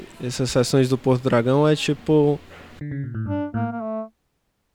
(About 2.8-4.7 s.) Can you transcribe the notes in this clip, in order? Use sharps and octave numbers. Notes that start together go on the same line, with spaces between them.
D3
C#3
A#2
A2
G2 D4
A2 A#3
A#3
A3